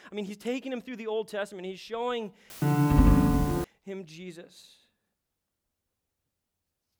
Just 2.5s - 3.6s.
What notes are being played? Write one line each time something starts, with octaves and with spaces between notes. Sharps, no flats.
D3
C#4
C4
C#4
F3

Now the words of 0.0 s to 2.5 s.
I mean, he's taking him through the Old Testament, he's showing